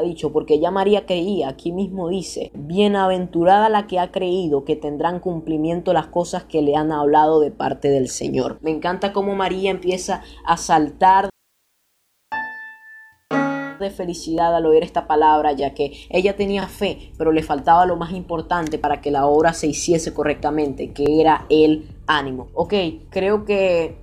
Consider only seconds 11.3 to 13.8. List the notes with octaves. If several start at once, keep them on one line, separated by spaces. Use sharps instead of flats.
A5
D#3 C#4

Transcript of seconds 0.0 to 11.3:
dicho, porque ya María creía, aquí mismo dice, bienaventurada la que ha creído que tendrán cumplimiento las cosas que le han hablado de parte del Señor. Me encanta cómo María empieza a saltar